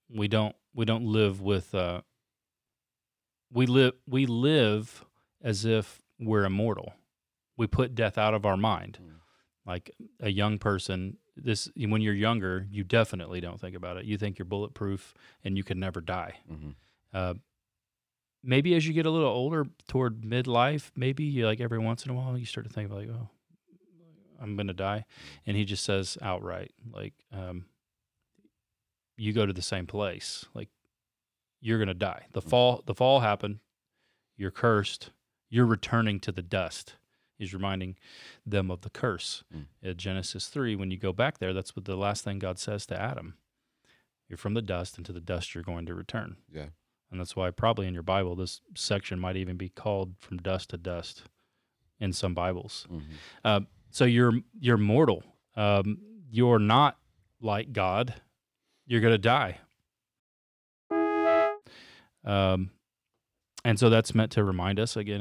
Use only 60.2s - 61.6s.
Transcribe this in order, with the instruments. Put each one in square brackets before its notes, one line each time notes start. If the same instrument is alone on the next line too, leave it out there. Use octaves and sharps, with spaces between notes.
[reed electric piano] E4 [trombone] G#4
[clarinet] E5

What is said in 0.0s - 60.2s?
We don't we don't live with uh, we live we live as if we're immortal. We put death out of our mind. Like a young person, this when you're younger, you definitely don't think about it. You think you're bulletproof and you can never die. Mhm. Uh, maybe as you get a little older, toward midlife, maybe you like every once in a while you start to think about like, oh, I'm gonna die, and he just says outright like, um, you go to the same place, like you're gonna die. The mm. fall, the fall happened. You're cursed. You're returning to the dust. He's reminding them of the curse. At Genesis three, when you go back there, that's what the last thing God says to Adam. You're from the dust, and to the dust you're going to return. yeah And that's why probably in your Bible this section might even be called from dust to dust in some Bibles. Uh, so you're you're mortal. Um, you're not like God. You're going to die.